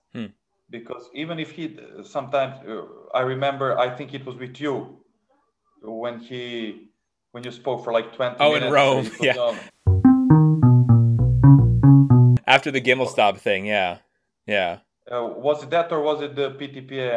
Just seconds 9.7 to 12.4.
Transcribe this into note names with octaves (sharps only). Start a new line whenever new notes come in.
F#2
C4
D#3
B2
A#2
B1
C#3
A#1
C#3
B2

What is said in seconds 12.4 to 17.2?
after the Gimelstob thing. Yeah. Yeah uh, was it that or was it the PTPA?